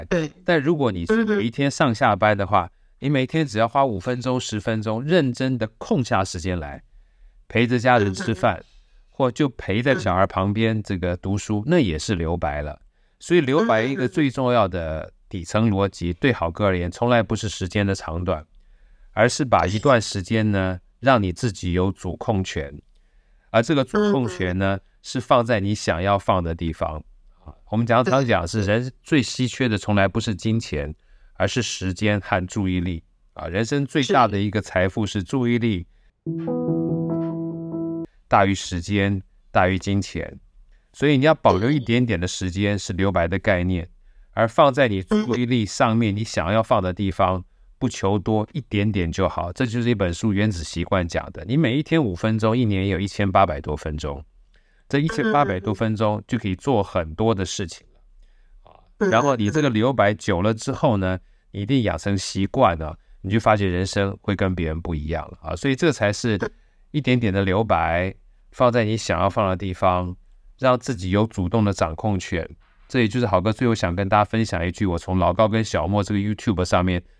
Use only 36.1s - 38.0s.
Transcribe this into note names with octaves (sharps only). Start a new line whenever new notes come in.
E3
B3
E3
E3
E4
E4
E4
E4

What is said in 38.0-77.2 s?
大于时间大于金钱，所以你要保留一点点的时间是留白的概念，而放在你注意力上面，你想要放的地方不求多，一点点就好。这就是一本书《原子习惯》讲的，你每一天五分钟，一年有一千八百多分钟，这一千八百多分钟就可以做很多的事情。然后你这个留白久了之后呢，你一定养成习惯了。你就发觉人生会跟别人不一样了啊，所以这才是一点点的留白，放在你想要放的地方，让自己有主动的掌控权。这也就是好哥最后想跟大家分享一句，我从老高跟小莫这个 YouTube 上面